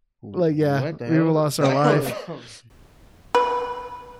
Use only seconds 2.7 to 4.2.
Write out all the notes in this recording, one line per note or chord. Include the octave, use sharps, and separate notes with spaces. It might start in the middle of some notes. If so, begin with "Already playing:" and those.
B4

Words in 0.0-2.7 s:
Like, yeah, what the we hell? lost our life.